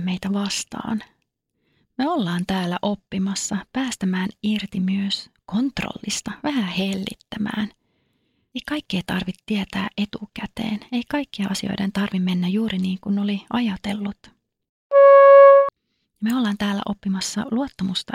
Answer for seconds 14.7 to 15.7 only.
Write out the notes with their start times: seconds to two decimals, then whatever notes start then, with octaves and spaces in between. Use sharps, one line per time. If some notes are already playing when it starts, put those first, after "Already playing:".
14.94 C#5